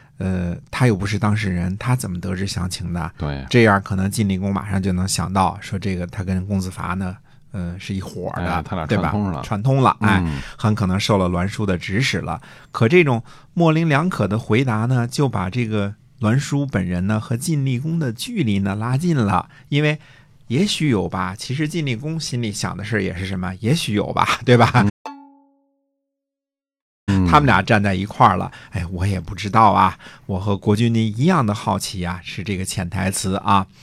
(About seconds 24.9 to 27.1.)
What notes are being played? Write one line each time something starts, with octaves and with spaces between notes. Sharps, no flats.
C#4 A5